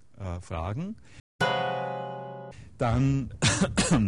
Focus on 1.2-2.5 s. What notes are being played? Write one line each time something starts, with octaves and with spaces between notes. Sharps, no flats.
C3 F3 F#3 G#3 G#4 B4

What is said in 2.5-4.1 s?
Dann